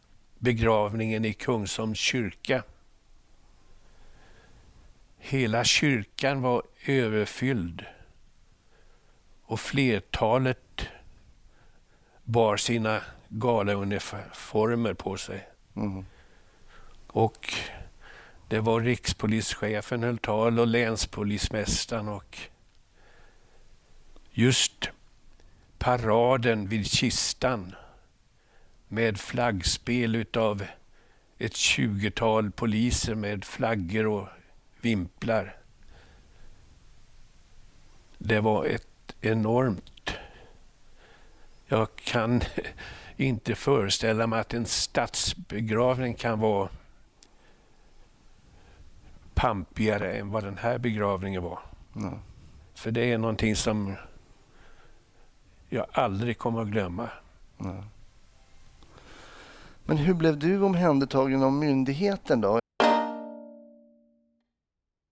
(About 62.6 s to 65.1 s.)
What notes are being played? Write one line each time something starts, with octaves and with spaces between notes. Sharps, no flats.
A#3 D4 D#4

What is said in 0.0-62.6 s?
begravningen i Kungsholms kyrka. Hela kyrkan var överfylld och flertalet bar sina galauniformer på sig. Mm. Och det var rikspolischefen höll tal och länspolismästaren och just paraden vid kistan med flaggspel utav ett tjugotal poliser med flaggor och vimplar. Det var ett enormt... Jag kan inte föreställa mig att en statsbegravning kan vara pampigare än vad den här begravningen var. Mm. För det är någonting som jag aldrig kommer att glömma. Mm. Men hur blev du omhändertagen av myndigheten då?